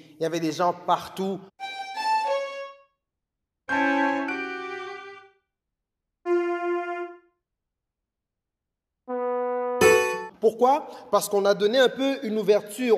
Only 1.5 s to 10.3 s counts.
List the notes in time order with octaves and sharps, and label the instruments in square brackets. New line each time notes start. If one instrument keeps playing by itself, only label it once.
[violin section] G5
A5
C#5
[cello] C#4 E4 [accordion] C5 C#5 G#5 [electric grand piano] A5 G6
[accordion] F#4 [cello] G4 [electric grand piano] F#6 D7
[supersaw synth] F4
[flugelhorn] B3
[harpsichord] F#4 B4 [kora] A4